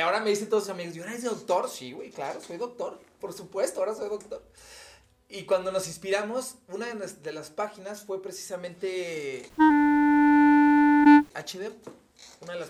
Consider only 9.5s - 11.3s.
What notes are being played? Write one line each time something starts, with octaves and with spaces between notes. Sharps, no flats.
D#4
D4
D4